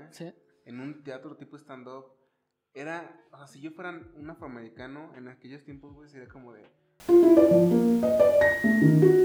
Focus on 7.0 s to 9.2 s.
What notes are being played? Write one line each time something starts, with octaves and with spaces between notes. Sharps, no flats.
F4
E4
D5
F3
A#3
D#5
D5
A#6
A3
D#3
F#4